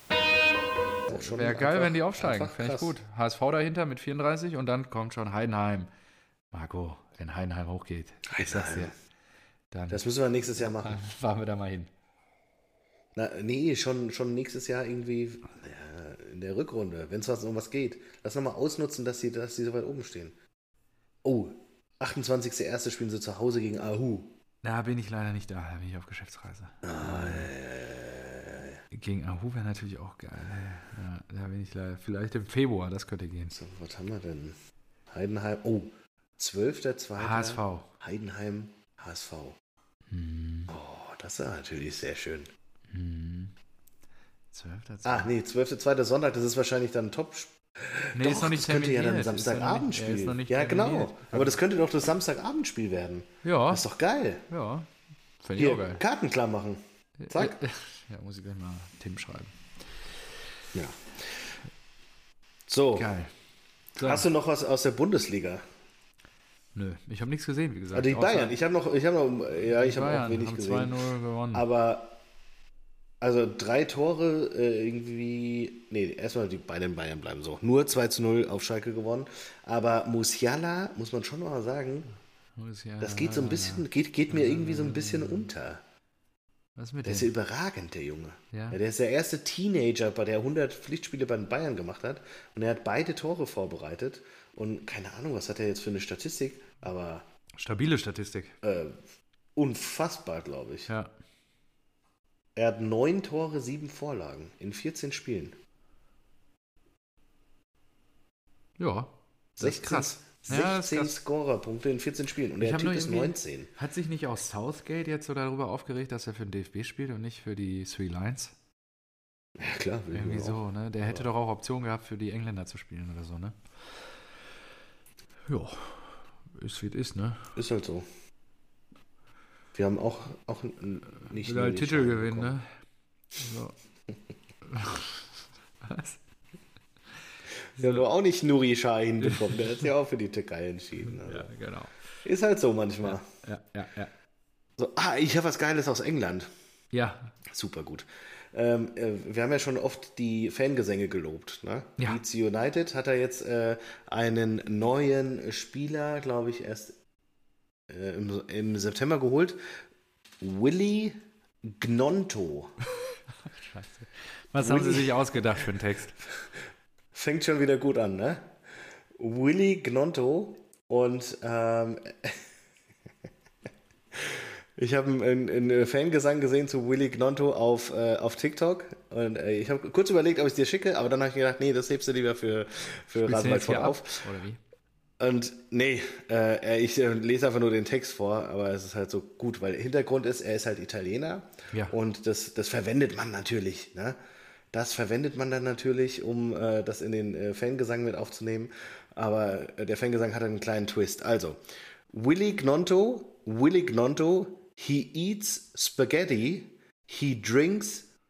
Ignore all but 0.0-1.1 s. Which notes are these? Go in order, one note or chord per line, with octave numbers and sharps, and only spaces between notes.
D#4 B4
B4
C5
B4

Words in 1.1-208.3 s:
auch schon. Wäre geil, wenn die aufsteigen. Fände ich gut. HSV dahinter mit 34 und dann kommt schon Heidenheim. Marco, wenn Heidenheim hochgeht, ich sag's dir, Heidenheim. dann Das müssen wir nächstes Jahr machen. fahren wir da mal hin. Na, nee, schon, schon nächstes Jahr irgendwie ja, in der Rückrunde, wenn es was um was geht. Lass nochmal ausnutzen, dass sie, dass sie so weit oben stehen. Oh, 28.01. spielen sie zu Hause gegen Ahu. Da bin ich leider nicht da, da bin ich auf Geschäftsreise. Ah, Gegen Ahu wäre natürlich auch geil. Ja, da bin ich leider. Vielleicht im Februar, das könnte gehen. So, was haben wir denn? Heidenheim. Oh, 12.02. HSV. Heidenheim, HSV. Hm, Oh, das ist natürlich sehr schön. Hm. 12. Ah, nee, 12.02. Sonntag, das ist wahrscheinlich dann ein Top. nee, Doch, das könnte ja dann terminiert. Ist ja noch nicht- Samstagabendspiel. ist noch nicht Ja, genau. Aber das könnte doch das Samstagabendspiel werden. Ja, Das ist doch geil. ja. Fände ich auch geil. Karten klar machen. Zack. Ja, muss ich gleich mal Tim schreiben. Ja. So, Geil. So, hast du noch was aus der Bundesliga? nö, ich habe nichts gesehen, wie gesagt. Also die Bayern, ich habe noch, ich habe noch, ja, ich habe auch wenig haben gesehen. 2-0 gewonnen. Aber also drei Tore äh, irgendwie, nee, erstmal die bei den Bayern bleiben so. Nur 2 zu 0 auf Schalke gewonnen. Aber Musiala, muss man schon mal sagen, Muss ja- das geht so ein bisschen, geht, geht mir irgendwie so ein bisschen unter. Was mit Der ist ja überragend, der Junge. Ja. der ist der erste Teenager, bei der 100 Pflichtspiele bei den Bayern gemacht hat. Und er hat beide Tore vorbereitet. Und keine Ahnung, was hat er jetzt für eine Statistik, aber Stabile Statistik. äh, unfassbar, glaube ich. Ja. Er hat neun Tore, sieben Vorlagen in 14 Spielen. Ja. Das ist 16, krass. 16 Ja, ist krass. Scorerpunkte in 14 Spielen. Und Ich der Typ nur ist irgendwie- 19. Hat sich nicht aus Southgate jetzt so darüber aufgeregt, dass er für den DFB spielt und nicht für die Three Lions? Ja, klar. Irgendwie mir auch. so, ne? Der hätte doch auch Option gehabt, für die Engländer zu spielen oder so, ne? Ja. Ist wie es ist, ne? Ist halt so. Wir haben auch, auch nicht nur halt die Titel gewinnen, ne? So. Was? Wir haben doch auch nicht Nuri Sahin bekommen. Der hat sich ja auch für die Türkei entschieden. Also. Ja, genau. Ist halt so manchmal. Ja, ja, ja. So, ah, ich habe was Geiles aus England. Ja, Super gut. Ähm, äh, wir haben ja schon oft die Fangesänge gelobt. Ne? Ja. Leeds United hat er jetzt äh, einen neuen Spieler, glaube ich, erst äh, im, im September geholt. Willy Gnonto. scheiße. Was haben Sie sich ausgedacht für einen Text? Fängt schon wieder gut an, ne? Willy Gnonto und ähm, Ich habe einen, einen Fangesang gesehen zu Willy Gnonto auf, äh, auf TikTok und äh, ich habe kurz überlegt, ob ich es dir schicke, aber dann habe ich gedacht, nee, das hebst du lieber für, für Rasenballsport auf. Oder wie? Und nee, äh, ich äh, lese einfach nur den Text vor, aber es ist halt so gut, weil Hintergrund ist, er ist halt Italiener ja. und das, das verwendet man natürlich. Ne? Das verwendet man dann natürlich, um äh, das in den äh, Fangesang mit aufzunehmen. Aber äh, der Fangesang hat einen kleinen Twist. Also, Willy Gnonto, Willy Gnonto, he eats spaghetti, he drinks